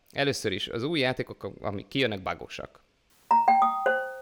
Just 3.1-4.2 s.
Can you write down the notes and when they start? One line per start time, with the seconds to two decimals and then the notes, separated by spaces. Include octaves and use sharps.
3.31 A#5
3.48 G5
3.62 D#6
3.86 C5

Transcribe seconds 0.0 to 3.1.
Először is az új játékok, amik kijönnek, bagosak.